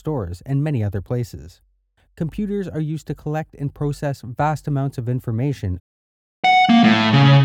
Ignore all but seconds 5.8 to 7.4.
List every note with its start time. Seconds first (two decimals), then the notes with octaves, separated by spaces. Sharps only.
6.44 F#5
6.69 A#3
6.84 A2
7.13 C#3